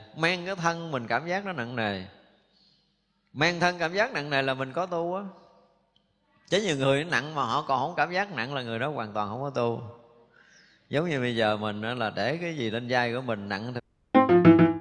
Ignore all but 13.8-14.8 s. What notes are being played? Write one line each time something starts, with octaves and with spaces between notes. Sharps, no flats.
C4
F3
E3
E3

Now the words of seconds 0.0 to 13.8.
Mang cái thân mình cảm giác nó nặng nề. Mang thân cảm giác nặng nề là mình có tu á. Chứ nhiều người nặng mà họ còn không cảm giác nặng là người đó hoàn toàn không có tu giống như bây giờ mình là để cái gì lên vai của mình nặng thì